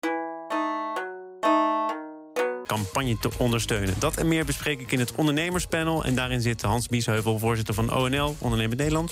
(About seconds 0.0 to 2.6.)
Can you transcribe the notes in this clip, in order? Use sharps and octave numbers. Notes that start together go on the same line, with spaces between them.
E3 E4
A3 D#4
F#3
A3 D#4
D#3
F#3 B3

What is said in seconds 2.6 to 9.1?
campagne te ondersteunen. Dat en meer bespreek ik in het ondernemerspanel. En daarin zit Hans Biesheuvel, voorzitter van ONL, Ondernemer Nederland.